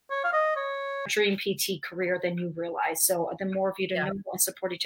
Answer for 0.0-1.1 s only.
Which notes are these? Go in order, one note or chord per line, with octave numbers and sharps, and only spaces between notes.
C#5
F5
D#5
C#5